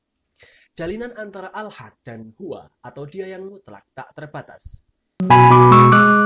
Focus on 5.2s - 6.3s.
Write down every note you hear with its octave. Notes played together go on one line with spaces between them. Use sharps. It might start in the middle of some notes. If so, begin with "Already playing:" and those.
Already playing: F#3
B2 G#5 B5
B2 B5 D6
G#3 C#6 E6
G#3 D6 F#6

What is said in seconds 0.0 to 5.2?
Jalinan antara al-haq dan huwa atau dia yang mutlak tak terbatas.